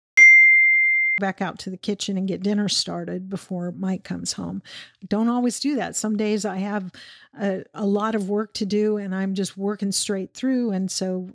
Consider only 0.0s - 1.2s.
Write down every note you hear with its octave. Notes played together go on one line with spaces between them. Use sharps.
C7